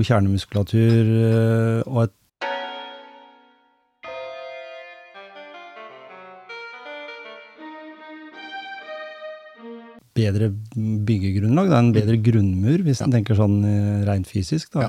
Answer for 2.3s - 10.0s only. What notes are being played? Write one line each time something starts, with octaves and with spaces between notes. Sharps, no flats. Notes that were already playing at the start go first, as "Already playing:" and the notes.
B3 C#4 A4 A#4
F4 C5 E5 A#5 D#6
G3
D4
F4
A3
C3
F#3
A#4
B3
D4
A#4
A3
D#4
D#4
G5
D#5
A#3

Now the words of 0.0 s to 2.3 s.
kjernemuskulatur øh, og et